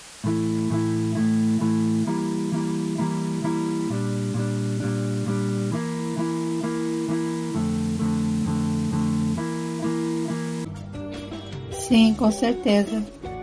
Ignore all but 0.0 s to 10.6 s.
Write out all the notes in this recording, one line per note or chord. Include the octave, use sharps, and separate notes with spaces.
A2 E3 A3 E4
A2 E3 A3 E4
A2 E3 A3 E4
A2 E3 A3 E4
E3 G3 A#3 E4
E3 G3 A#3 E4
E3 G3 A#3 E4
E3 G3 A#3 E4
A#2 G3 D4
A#2 G3 D4
A#2 G3 D4
A#2 G3 D4
E3 A#3 E4
E3 A#3 E4
E3 A#3 E4
E3 A#3 E4
F2 D3 A3
F2 D3 A3
F2 D3 A3
F2 D3 A3
E3 A#3 E4
E3 A#3 E4
E3 A#3 E4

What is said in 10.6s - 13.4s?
Sim, com certeza.